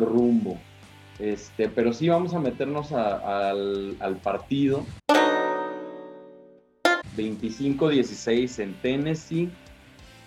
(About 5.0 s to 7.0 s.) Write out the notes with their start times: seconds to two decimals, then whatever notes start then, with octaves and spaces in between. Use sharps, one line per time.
5.09 D4
5.14 D3 F#3 B3 D#4
6.85 F4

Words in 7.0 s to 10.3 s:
25-16 en Tennessee